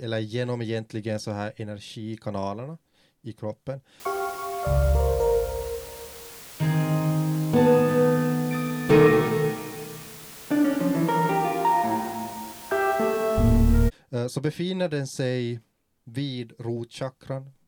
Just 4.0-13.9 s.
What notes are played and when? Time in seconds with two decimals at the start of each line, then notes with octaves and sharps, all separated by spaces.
4.05 G4 F5 C#6
4.63 G#1 C#2 D5 F5
4.95 A#4 C5
5.20 A#4
6.60 D#3 C4 G#4
7.53 B3 G#4 A5
7.89 A3
8.51 D#6 A6 D7
8.89 B2 D#3 A3 D6 A#6 D#7
10.51 D4
10.64 C#4
10.80 F3
10.95 E3
11.08 A#4
11.29 G4
11.44 F4
11.65 A#5
11.84 A2
12.71 G4 E5 G5 G6
13.00 A3
13.38 D#1 A2 A#3
13.73 A#4